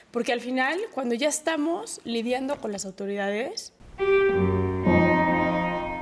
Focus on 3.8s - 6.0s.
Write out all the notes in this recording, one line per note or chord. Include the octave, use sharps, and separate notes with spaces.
G4
F#2
F2 D#4
F3 D#4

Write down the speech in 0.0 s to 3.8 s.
Porque al final, cuando ya estamos lidiando con las autoridades